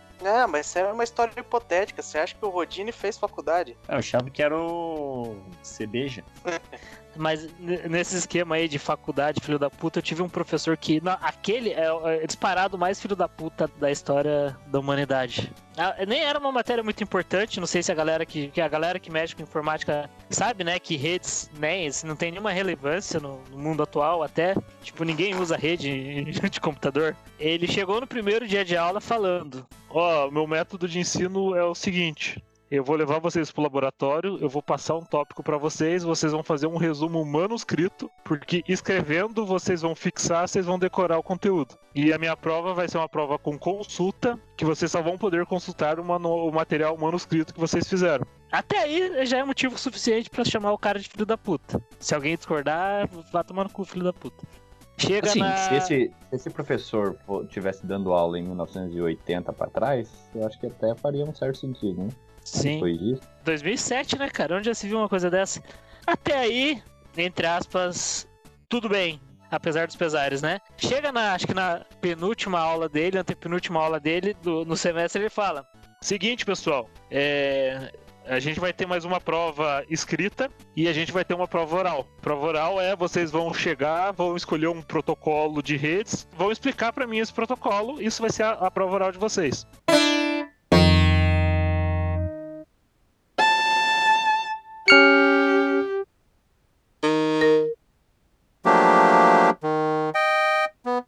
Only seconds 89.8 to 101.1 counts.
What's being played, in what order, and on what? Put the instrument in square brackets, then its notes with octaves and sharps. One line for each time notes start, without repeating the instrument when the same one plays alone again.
[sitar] D4 E4
[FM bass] F2 [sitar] D#3
[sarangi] A5
[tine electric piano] C#4 F6 C#7 [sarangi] G4
[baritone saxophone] D#3
[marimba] A#4
[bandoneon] F3 F#3 A3 A#3 D4 G4
D#3
D#5 G5
B3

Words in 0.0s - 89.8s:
Não, mas isso é uma história hipotética. Você acha que o Rodine fez faculdade? Eu achava que era o Cebeja. Mas nesse esquema aí de faculdade, filho da puta, eu tive um professor que. Não, aquele é, o- é disparado mais filho da puta da história da humanidade. Ah, nem era uma matéria muito importante, não sei se a galera que, que a galera que mexe com informática sabe, né, que redes, né, não tem nenhuma relevância no, no mundo atual até, tipo, ninguém usa rede de computador. Ele chegou no primeiro dia de aula falando: "Ó, meu método de ensino é o seguinte, eu vou levar vocês pro laboratório, eu vou passar um tópico pra vocês, vocês vão fazer um resumo manuscrito, porque escrevendo vocês vão fixar, vocês vão decorar o conteúdo. E a minha prova vai ser uma prova com consulta, que vocês só vão poder consultar o, manu- o material manuscrito que vocês fizeram. Até aí já é motivo suficiente pra chamar o cara de filho da puta. Se alguém discordar, vá tomar no cu, filho da puta. Chega Assim, na... se esse, se esse professor estivesse dando aula em 1980 pra trás, eu acho que até faria um certo sentido, né? Sim. Depois disso. 2007, né, cara? Onde já se viu uma coisa dessa? Até aí, entre aspas, tudo bem. apesar dos pesares, né? Chega na, acho que na penúltima aula dele, antepenúltima aula dele, do, no semestre, ele fala: Seguinte, pessoal, é, a gente vai ter mais uma prova escrita e a gente vai ter uma prova oral. Prova oral é vocês vão chegar, vão escolher um protocolo de redes, vão explicar para mim esse protocolo, isso vai ser a, a prova oral de vocês.